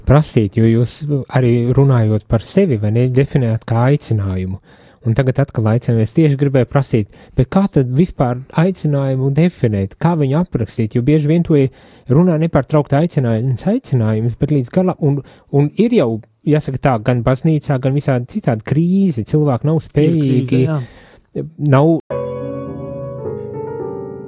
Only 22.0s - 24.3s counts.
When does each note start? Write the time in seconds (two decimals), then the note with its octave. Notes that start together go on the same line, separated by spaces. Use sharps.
22.10 F1 B4 C#5
22.39 C#3
22.67 D#2
22.96 F1
23.18 A4
23.24 G#1 G#4 A#4
23.53 D3 A4
23.67 A#4
23.79 F#2 G4 A4